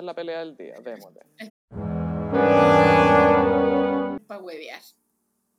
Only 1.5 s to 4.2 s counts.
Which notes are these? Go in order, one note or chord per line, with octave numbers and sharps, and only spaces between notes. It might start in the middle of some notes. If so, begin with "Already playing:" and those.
E2 G#2
G3 B3 C#4 D4 A#4 G#5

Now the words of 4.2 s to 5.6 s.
para huevear.